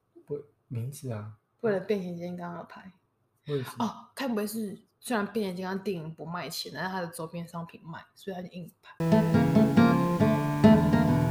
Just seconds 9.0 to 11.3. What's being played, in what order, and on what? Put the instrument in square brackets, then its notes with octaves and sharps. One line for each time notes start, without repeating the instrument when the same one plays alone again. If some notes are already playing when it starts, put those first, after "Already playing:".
Already playing: [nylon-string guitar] E3
A3
C#3 A#3
A3
F3 A#3
D3 A3
E2 A3
A#3
B2